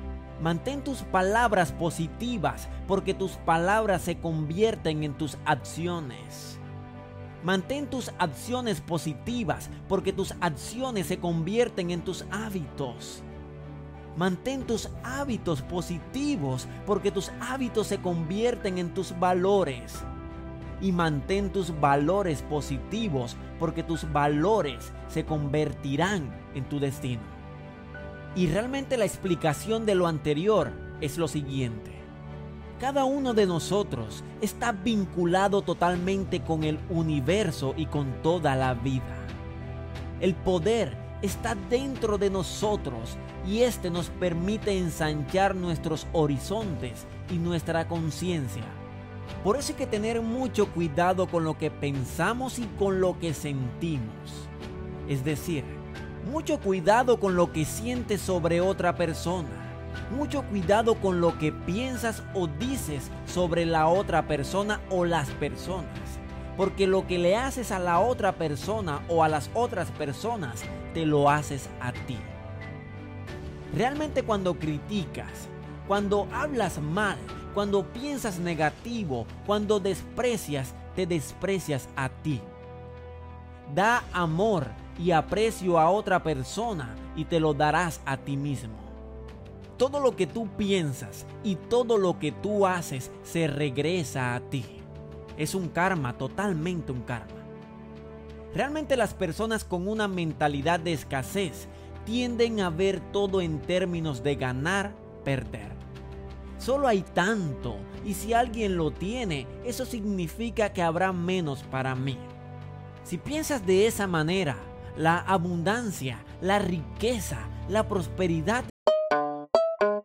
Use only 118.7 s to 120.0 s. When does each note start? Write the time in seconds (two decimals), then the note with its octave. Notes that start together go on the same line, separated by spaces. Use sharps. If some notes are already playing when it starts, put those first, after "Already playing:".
118.87 D#5
119.11 D3
119.55 E5
119.81 G#3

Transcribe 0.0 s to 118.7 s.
Mantén tus palabras positivas porque tus palabras se convierten en tus acciones. Mantén tus acciones positivas porque tus acciones se convierten en tus hábitos. Mantén tus hábitos positivos porque tus hábitos se convierten en tus valores. Y mantén tus valores positivos porque tus valores se convertirán en tu destino. Y realmente la explicación de lo anterior es lo siguiente. Cada uno de nosotros está vinculado totalmente con el universo y con toda la vida. El poder está dentro de nosotros y este nos permite ensanchar nuestros horizontes y nuestra conciencia. Por eso hay que tener mucho cuidado con lo que pensamos y con lo que sentimos. Es decir, mucho cuidado con lo que sientes sobre otra persona. Mucho cuidado con lo que piensas o dices sobre la otra persona o las personas. Porque lo que le haces a la otra persona o a las otras personas, te lo haces a ti. Realmente cuando criticas, cuando hablas mal, cuando piensas negativo, cuando desprecias, te desprecias a ti. Da amor y aprecio a otra persona y te lo darás a ti mismo. Todo lo que tú piensas y todo lo que tú haces se regresa a ti. Es un karma, totalmente un karma. Realmente las personas con una mentalidad de escasez tienden a ver todo en términos de ganar, perder. Solo hay tanto y si alguien lo tiene, eso significa que habrá menos para mí. Si piensas de esa manera, la abundancia, la riqueza, la prosperidad,